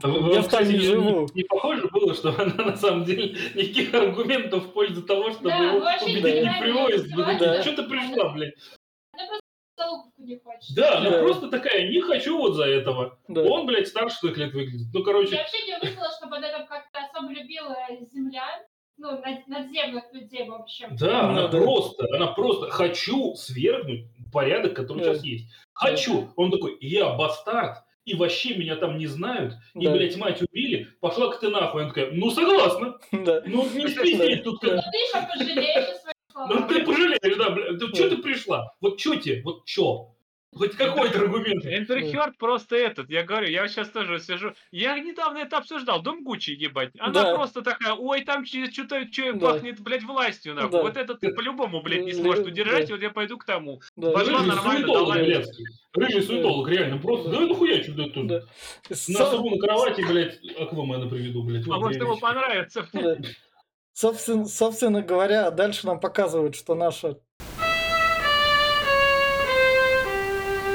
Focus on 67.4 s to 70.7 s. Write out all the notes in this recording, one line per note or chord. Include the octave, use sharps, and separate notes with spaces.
E5
D5
C#5
C5
G4